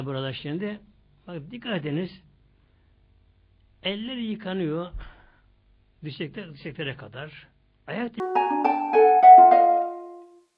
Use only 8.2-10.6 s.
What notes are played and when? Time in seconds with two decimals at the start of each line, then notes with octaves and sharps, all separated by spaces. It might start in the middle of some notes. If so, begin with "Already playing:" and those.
Already playing: F#4
8.35 G#5 A#5
8.50 D4
8.64 G5 A5
8.93 A4 F#5 G#5
9.23 E5 F#5
9.38 F4
9.51 D#5 F5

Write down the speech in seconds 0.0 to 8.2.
burada şimdi. Bak dikkat ediniz. Eller yıkanıyor. Dirsekler, dirseklere kadar. Ayak da